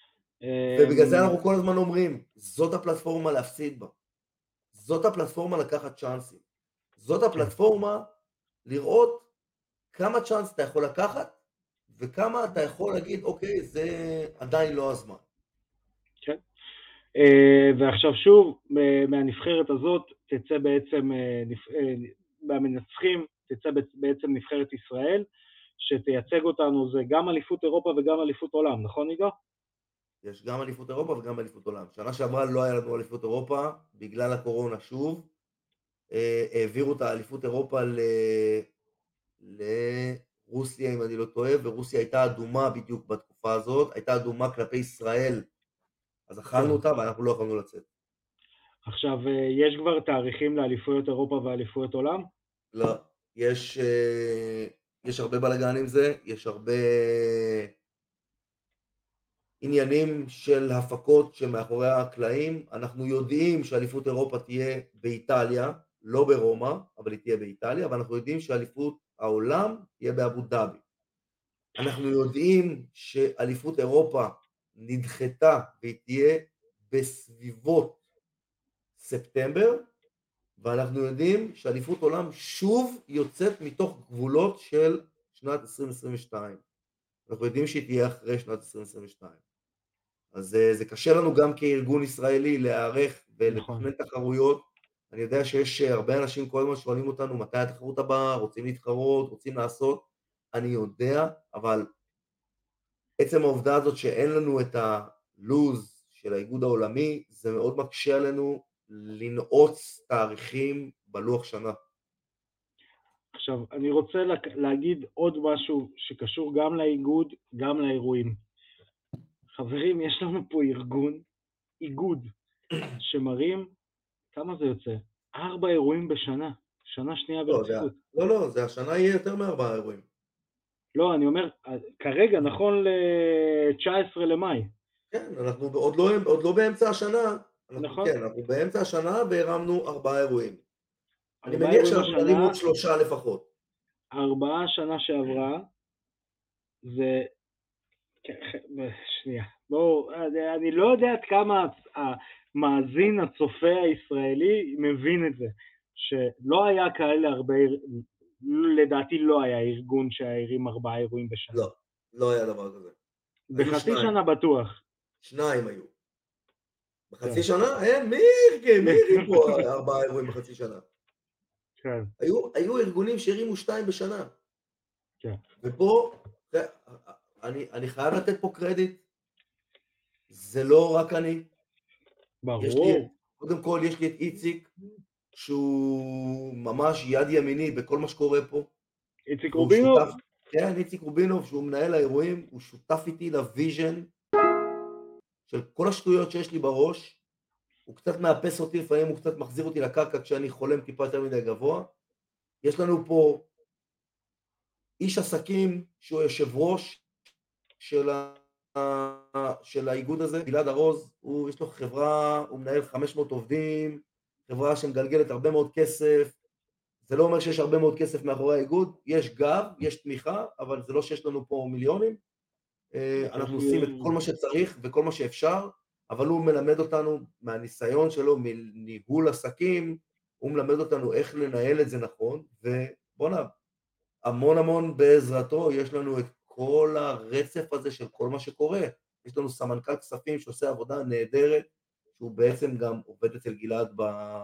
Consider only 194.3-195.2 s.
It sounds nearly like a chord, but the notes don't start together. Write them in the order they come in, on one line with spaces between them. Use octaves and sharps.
G#4 E5 F4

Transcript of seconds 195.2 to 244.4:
של כל השטויות שיש לי בראש. הוא קצת מאפס אותי, לפעמים הוא קצת מחזיר אותי לקרקע כשאני חולם טיפה יותר מדי גבוה. יש לנו פה איש עסקים שהוא יושב ראש של, ה... של האיגוד הזה, גלעד ארוז, הוא, יש לו חברה, הוא מנהל 500 עובדים, חברה שמגלגלת הרבה מאוד כסף, זה לא אומר שיש הרבה מאוד כסף מאחורי האיגוד, יש גב, יש תמיכה, אבל זה לא שיש לנו פה מיליונים. אה, אנחנו עושים את כל מה שצריך וכל מה שאפשר, אבל הוא מלמד אותנו מהניסיון שלו, מניהול עסקים, הוא מלמד אותנו איך לנהל את זה נכון, ובואנה, המון המון בעזרתו, יש לנו את כל הרצף הזה של כל מה שקורה. יש לנו סמנכ"ל כספים שעושה עבודה נהדרת, שהוא בעצם גם עובד אצל גלעד ב,